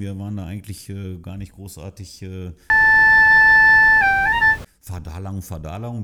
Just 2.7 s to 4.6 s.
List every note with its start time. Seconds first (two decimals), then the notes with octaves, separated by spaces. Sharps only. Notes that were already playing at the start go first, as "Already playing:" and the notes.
Already playing: A5
4.01 G5
4.26 A5
4.33 A#5
4.41 A5